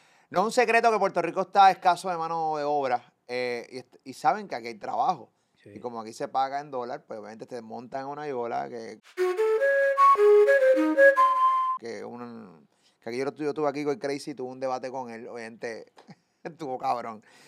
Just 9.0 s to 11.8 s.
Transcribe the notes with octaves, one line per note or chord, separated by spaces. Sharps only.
F#4
A4
C#5
C#6
G#4
C#5
C5
D#4
C#5
C6
C6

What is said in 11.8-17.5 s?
que, un, que aquí yo, yo tuve aquí con Crazy, tuve un debate con él, obviamente Estuvo cabrón.